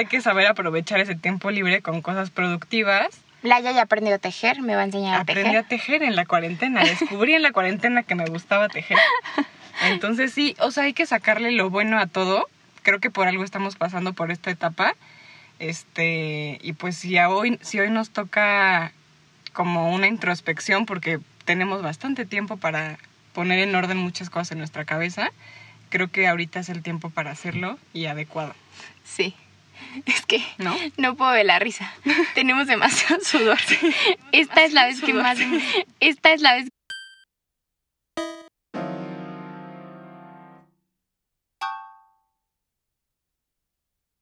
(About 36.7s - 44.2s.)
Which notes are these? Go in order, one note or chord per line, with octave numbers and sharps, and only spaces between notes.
G6
E4 D#5
D#3 F3 F#3 C4 E4 F4
G5 A5 C#6 D#6 F#6 G6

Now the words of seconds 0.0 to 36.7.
hay que saber aprovechar ese tiempo libre con cosas productivas. Laia ya aprendió a tejer, me va a enseñar a Aprendí a tejer. tejer en la cuarentena. Descubrí en la cuarentena que me gustaba tejer. Entonces, sí, o sea, hay que sacarle lo bueno a todo. Creo que por algo estamos pasando por esta etapa. Este, y pues si hoy, si hoy nos toca como una introspección, porque tenemos bastante tiempo para poner en orden muchas cosas en nuestra cabeza, creo que ahorita es el tiempo para hacerlo y adecuado, Sí. Es que ¿no? no puedo de la risa. Tenemos demasiado sudor. Esta es la vez que más hemos, esta es la vez